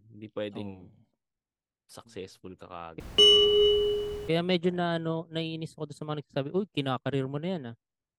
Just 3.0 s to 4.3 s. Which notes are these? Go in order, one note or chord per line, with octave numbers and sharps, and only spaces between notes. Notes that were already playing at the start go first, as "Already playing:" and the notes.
G#4 F#7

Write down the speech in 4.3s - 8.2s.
Kaya medyo na ano, naiinis ako doon sa mga nagsasabi, uy, kinakarir mo na yan ah.